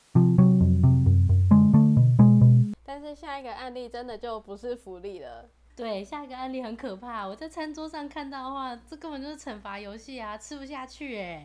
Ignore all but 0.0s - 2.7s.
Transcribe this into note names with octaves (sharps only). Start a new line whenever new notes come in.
C3 F3
C3 F#3
F2
C3
F#2
F#2
D3 G#3
D3 A3
B2
B2 G#3
B2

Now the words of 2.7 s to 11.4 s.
但是下一个案例真的就不是福利了。对，下一个案例很可怕。我在餐桌上看到的话，这根本就是惩罚游戏啊，吃不下去哎。